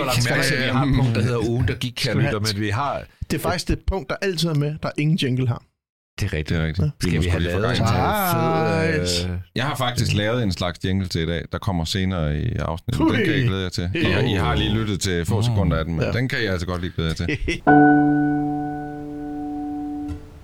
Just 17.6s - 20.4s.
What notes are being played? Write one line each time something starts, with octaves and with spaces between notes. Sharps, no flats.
D3 F#5 F#6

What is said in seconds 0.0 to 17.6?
lagt mærke til, at vi har et punkt, der hedder ugen, der gik, have- lytter, men vi har... Det er faktisk det punkt, der altid er med, der ingen jingle har. Det er rigtigt. Det er rigtigt. Skal vi have lavet en fed... Øh, Jeg har faktisk lavet en slags jingle til i dag, der kommer senere i afsnittet. Ui. Den kan jeg glæde jer til. I, har- I har lige lyttet til få sekunder af den, men Ja. den kan jeg altså godt lige glæde jer til.